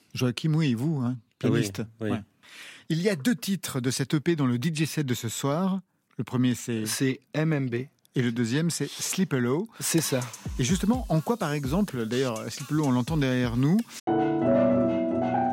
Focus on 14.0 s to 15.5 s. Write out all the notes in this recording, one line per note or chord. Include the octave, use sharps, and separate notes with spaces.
D3 A#3 E4 F#5
B2 G3 A#3 C#4 E5
D5
E5
F#3 A#3 E4
B2 F#3 A#3 E5
F#5
G5